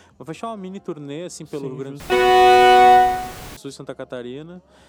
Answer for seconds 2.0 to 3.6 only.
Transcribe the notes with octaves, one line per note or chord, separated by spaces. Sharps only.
B3 F#4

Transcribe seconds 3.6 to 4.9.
Sul e Santa Catarina.